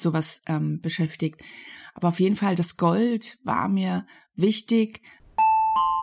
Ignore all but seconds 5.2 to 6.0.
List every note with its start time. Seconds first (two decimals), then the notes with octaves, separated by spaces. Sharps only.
5.38 A5
5.76 C6